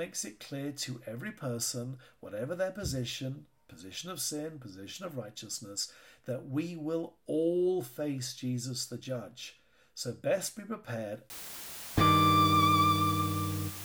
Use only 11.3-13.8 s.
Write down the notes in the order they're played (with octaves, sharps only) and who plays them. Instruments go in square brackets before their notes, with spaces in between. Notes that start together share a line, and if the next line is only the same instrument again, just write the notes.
[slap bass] G2 D#3 [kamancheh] D6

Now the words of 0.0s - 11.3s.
makes it clear to every person, whatever their position, position of sin, position of righteousness, that we will all face Jesus the judge. So best be prepared